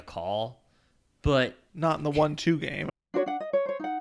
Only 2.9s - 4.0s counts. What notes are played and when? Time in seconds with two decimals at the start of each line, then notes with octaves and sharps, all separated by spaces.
3.14 D4 F#4 C5 C#5
3.26 D4 F#5
3.40 D#5
3.53 C#5
3.66 C5 C#5
3.80 D#4 F#5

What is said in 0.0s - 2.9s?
call, but Not in the one two game.